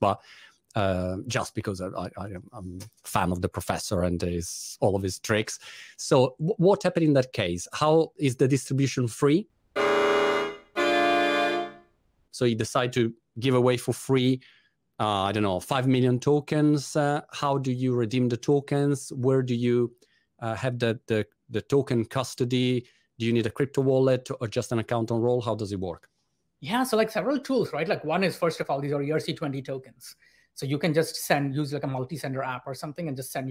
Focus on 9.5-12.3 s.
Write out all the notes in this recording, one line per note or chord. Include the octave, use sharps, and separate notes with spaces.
E2 A2 D4 G4 G#4
D3 G#3 D4 F4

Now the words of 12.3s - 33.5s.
So, you decide to give away for free, uh, I don't know, 5 million tokens. Uh, how do you redeem the tokens? Where do you uh, have the, the, the token custody? Do you need a crypto wallet or just an account on roll? How does it work? Yeah, so like several tools, right? Like one is first of all, these are ERC20 tokens. So you can just send, use like a multi-sender app or something and just send